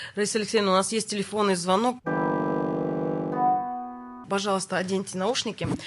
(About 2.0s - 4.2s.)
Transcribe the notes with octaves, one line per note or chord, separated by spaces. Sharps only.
G1 A#2 E3 E4 G4
B3 F#4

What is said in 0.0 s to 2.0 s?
Раиса Алексеевна, у нас есть телефонный звонок.